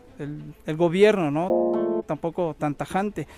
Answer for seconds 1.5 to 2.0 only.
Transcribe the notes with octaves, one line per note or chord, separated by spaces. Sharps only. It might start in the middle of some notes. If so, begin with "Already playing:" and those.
Already playing: A#2 F3 G#3
A3